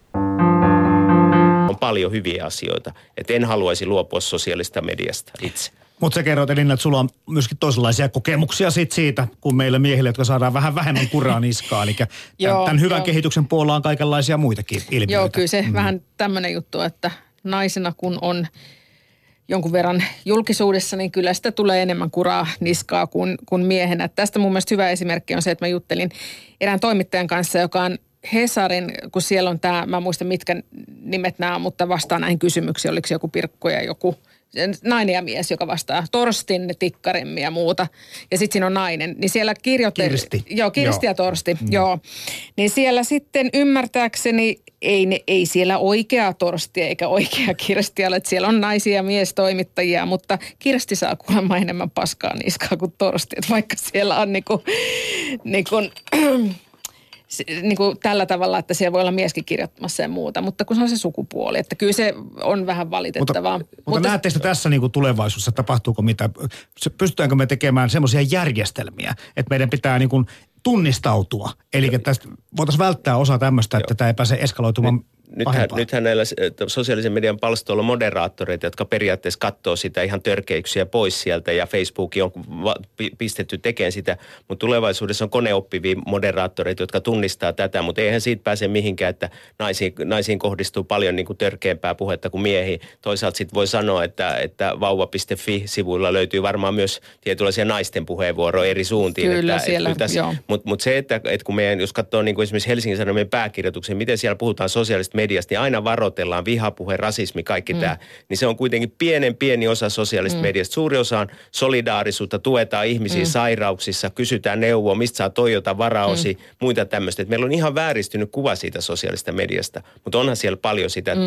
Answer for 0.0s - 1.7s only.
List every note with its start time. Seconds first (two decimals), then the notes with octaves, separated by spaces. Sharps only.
0.14 G2
0.39 F3
0.62 G2
0.85 G2
1.09 F3
1.32 F3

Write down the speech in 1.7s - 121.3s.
on paljon hyviä asioita. Et en haluaisi luopua sosiaalista mediasta itse. Mutta sä kerroit Elina, että sulla on myöskin toisenlaisia kokemuksia sit siitä, kun meille miehille, jotka saadaan vähän vähemmän kuraa niskaa. Eli tämän, tämän hyvän kehityksen puolella on kaikenlaisia muitakin ilmiöitä. Joo, kyllä se mm. vähän tämmöinen juttu, että naisena kun on jonkun verran julkisuudessa, niin kyllä sitä tulee enemmän kuraa niskaa kuin, kuin miehenä. Tästä mun mielestä hyvä esimerkki on se, että mä juttelin erään toimittajan kanssa, joka on Hesarin, kun siellä on tämä, mä muistan mitkä nimet nämä mutta vastaan näihin kysymyksiin, oliko se joku Pirkko ja joku nainen ja mies, joka vastaa Torstin, Tikkarimmi ja muuta. Ja sitten siinä on nainen. Niin siellä kirjoitte... Kirsti. Joo, Kirsti joo. ja Torsti, mm. joo. Niin siellä sitten ymmärtääkseni ei, ne, ei siellä oikea Torsti eikä oikea Kirsti ole. Siellä on naisia ja miestoimittajia, mutta Kirsti saa kuulemma enemmän paskaa niskaa kuin Torsti. Että vaikka siellä on niinku, niinku, niin kuin tällä tavalla, että siellä voi olla mieskin kirjoittamassa ja muuta, mutta kun se on se sukupuoli, että kyllä se on vähän valitettavaa. Mutta, mutta, mutta näettekö tässä niin kuin tulevaisuudessa, tapahtuuko mitä, pystytäänkö me tekemään semmoisia järjestelmiä, että meidän pitää niin kuin tunnistautua. Eli tästä voitaisiin välttää osa tämmöistä, että tämä ei pääse eskaloitumaan nythän, nythän näillä sosiaalisen median palstoilla on moderaattoreita, jotka periaatteessa katsoo sitä ihan törkeyksiä pois sieltä ja Facebook on pistetty tekemään sitä, mutta tulevaisuudessa on koneoppivia moderaattoreita, jotka tunnistaa tätä, mutta eihän siitä pääse mihinkään, että naisiin, naisiin kohdistuu paljon niin kuin törkeämpää puhetta kuin miehiin. Toisaalta sitten voi sanoa, että, että vauva.fi-sivuilla löytyy varmaan myös tietynlaisia naisten puheenvuoroja eri suuntiin. Kyllä että, siellä, että, Mutta mut se, että, että kun meidän, jos katsoo niin kuin esimerkiksi Helsingin Sanomien pääkirjoituksen, miten siellä puhutaan sosiaalista mediasta, niin aina varoitellaan vihapuhe, rasismi, kaikki mm. tämä. Niin se on kuitenkin pienen pieni osa sosiaalista mm. mediasta. Suuri osa on solidaarisuutta, tuetaan ihmisiä mm. sairauksissa, kysytään neuvoa, mistä saa Toyota varaosi, mm. muita tämmöistä. meillä on ihan vääristynyt kuva siitä sosiaalista mediasta, mutta onhan siellä paljon sitä mm.